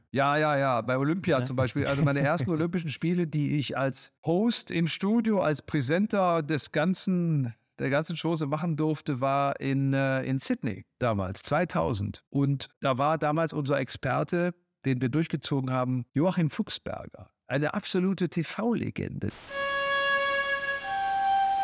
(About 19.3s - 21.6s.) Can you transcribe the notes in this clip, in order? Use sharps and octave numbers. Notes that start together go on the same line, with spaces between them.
C#5
G5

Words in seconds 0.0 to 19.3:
Ja, ja, ja. Bei Olympia ja. zum Beispiel. Also meine ersten Olympischen Spiele, die ich als Host im Studio, als Präsenter des ganzen der ganzen Chose machen durfte, war in, äh, in Sydney damals, 2000. Und da war damals unser Experte, den wir durchgezogen haben, Joachim Fuchsberger eine absolute TV-Legende.